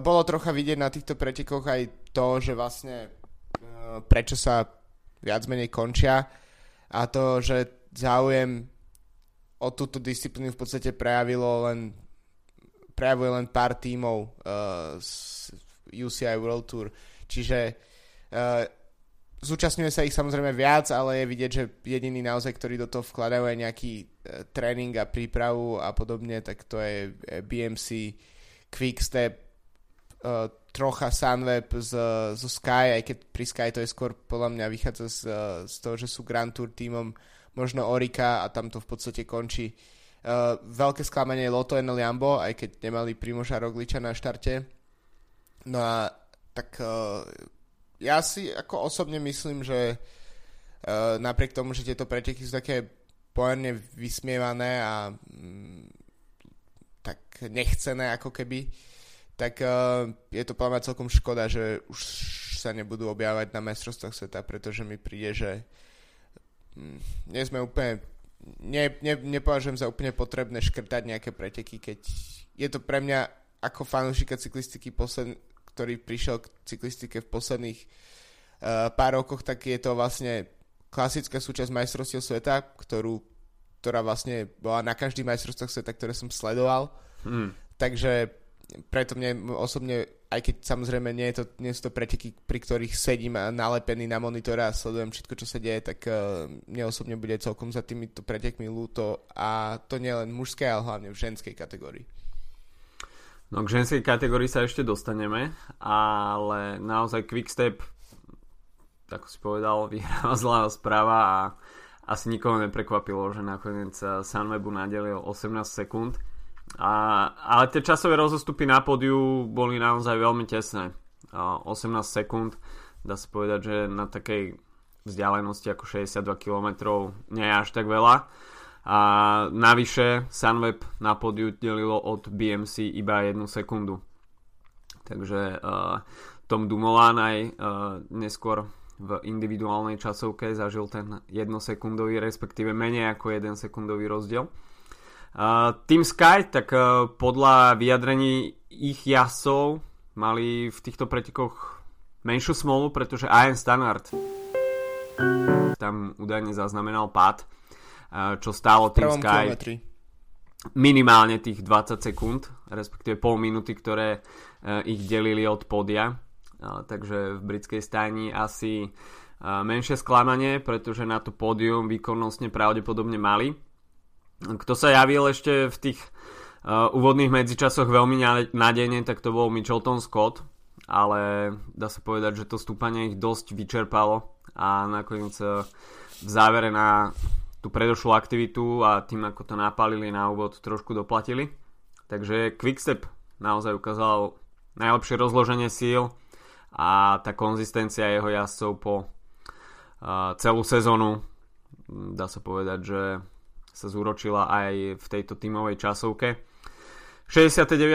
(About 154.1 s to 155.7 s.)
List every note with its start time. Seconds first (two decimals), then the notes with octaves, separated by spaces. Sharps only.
154.13 G4
154.54 C5
155.18 C3 F#4 F#6 G6
155.48 B2 D3 F#3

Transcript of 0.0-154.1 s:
bolo trocha vidieť na týchto pretekoch aj to, že vlastne uh, prečo sa viac menej končia a to, že záujem o túto disciplínu v podstate prejavilo len prejavuje len pár tímov uh, z UCI World Tour. Čiže uh, zúčastňuje sa ich samozrejme viac, ale je vidieť, že jediný naozaj, ktorí do toho vkladajú aj nejaký uh, tréning a prípravu a podobne, tak to je BMC, Quickstep, uh, trocha Sunweb z, zo Sky, aj keď pri Sky to je skôr podľa mňa vychádza z, z toho, že sú Grand Tour tímom možno Orika a tam to v podstate končí. Uh, veľké sklamanie je Loto Enel Jambo, aj keď nemali Primoža Rogliča na štarte. No a tak uh, ja si ako osobne myslím, že uh, napriek tomu, že tieto preteky sú také pojerne vysmievané a um, tak nechcené ako keby, tak uh, je to podľa celkom škoda, že už sa nebudú objavať na mestrovstvách sveta, pretože mi príde, že Mm, nie sme úplne ne, ne, nepovažujem za úplne potrebné škrtať nejaké preteky, keď je to pre mňa ako fanúšika cyklistiky, posled, ktorý prišiel k cyklistike v posledných uh, pár rokoch, tak je to vlastne klasická súčasť majstrovstiev sveta, ktorú, ktorá vlastne bola na každých majstrovstvách sveta, ktoré som sledoval. Hmm. Takže preto mne osobne, aj keď samozrejme nie, je to, nie sú to preteky, pri ktorých sedím nalepený na monitore a sledujem všetko, čo sa deje, tak uh, mne osobne bude celkom za týmito pretekmi ľúto a to nie len v mužskej, ale hlavne v ženskej kategórii. No k ženskej kategórii sa ešte dostaneme, ale naozaj Quickstep, tak si povedal, vyhráva zlá správa a asi nikoho neprekvapilo, že nakoniec Sunwebu nadelil 18 sekúnd a, ale tie časové rozostupy na pódiu boli naozaj veľmi tesné. A 18 sekúnd, dá sa povedať, že na takej vzdialenosti ako 62 km nie je až tak veľa. A navyše Sunweb na pódiu delilo od BMC iba 1 sekundu. Takže uh, Tom Dumoulin aj uh, neskôr v individuálnej časovke zažil ten 1 sekundový, respektíve menej ako 1 sekundový rozdiel. Team Sky, tak uh, podľa vyjadrení ich jasov mali v týchto pretekoch menšiu smolu, pretože Ian Stannard